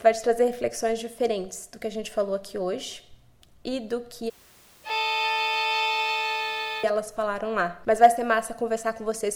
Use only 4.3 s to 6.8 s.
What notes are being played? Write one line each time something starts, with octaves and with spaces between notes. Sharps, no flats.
A4 D#5